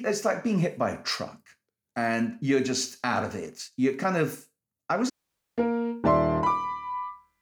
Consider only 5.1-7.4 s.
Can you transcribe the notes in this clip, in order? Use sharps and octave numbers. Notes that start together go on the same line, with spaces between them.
A#3 A#4
D#1 D5 E5 C6
B5 D6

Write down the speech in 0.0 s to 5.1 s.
it's like being hit by a truck and you're just out of it. You're kind of I was